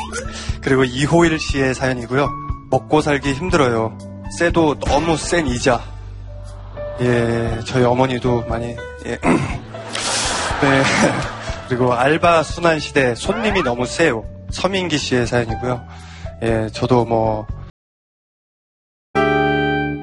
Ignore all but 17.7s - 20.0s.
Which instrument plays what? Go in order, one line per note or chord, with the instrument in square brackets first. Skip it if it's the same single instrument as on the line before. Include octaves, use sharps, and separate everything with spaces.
[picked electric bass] D2 [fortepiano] G4 E5 [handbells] G#4 [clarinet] G5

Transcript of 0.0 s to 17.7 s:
그리고 이호일 씨의 사연이고요. 먹고 살기 힘들어요. 쎄도 너무 센 이자. 예, 저희 어머니도 많이 예. 네. 그리고 알바 순환 시대 손님이 너무 세요. 서민기 씨의 사연이고요. 예, 저도 뭐